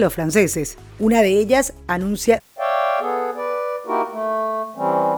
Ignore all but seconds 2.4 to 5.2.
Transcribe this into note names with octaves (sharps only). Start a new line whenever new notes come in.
C#5 D5 E5 F5 G5
B3 G#4 A4
B4 D5
A#3 D#4 E4 F#4 G4 A#4
A3
E3 G3 C4 C#4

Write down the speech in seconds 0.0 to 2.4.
los franceses. Una de ellas anuncia